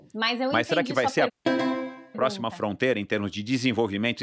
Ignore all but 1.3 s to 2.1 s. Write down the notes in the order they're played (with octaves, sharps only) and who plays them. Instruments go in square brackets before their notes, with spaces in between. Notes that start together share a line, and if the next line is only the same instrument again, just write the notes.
[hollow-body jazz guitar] C4 E4
C4 E4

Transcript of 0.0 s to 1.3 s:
Mas, eu Mas será que vai ser pergunta.